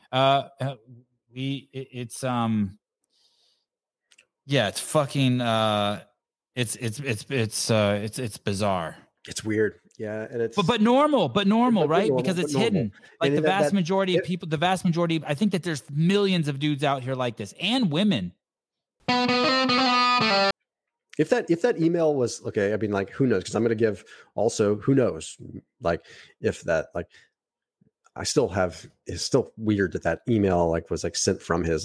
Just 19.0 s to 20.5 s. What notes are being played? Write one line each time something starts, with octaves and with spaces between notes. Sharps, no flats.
B3
B3
D#4
C4
B3
C4
B3
A3
G3